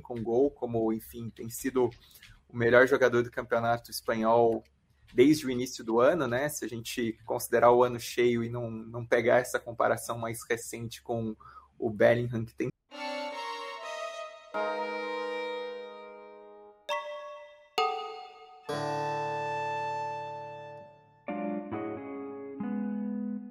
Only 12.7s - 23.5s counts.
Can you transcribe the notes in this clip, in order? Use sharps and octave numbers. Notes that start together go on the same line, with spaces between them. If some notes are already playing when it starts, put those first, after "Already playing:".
C4 D4 C#5 E6 F6 C#7
A#4 C#5 A#5 C6 C#6 E6
D#5 E5
G#3 D#4 A#4 B4 F5
D5 A#5 C#6 B6
G#4 A4 F#5 G5 A5 D#6
A2 D3 A5
F#3 G#3 D4 F4 F#4 D5
A2 E4 F#4 G#4 C#5 D#5
C#4 G#4
G#3 B3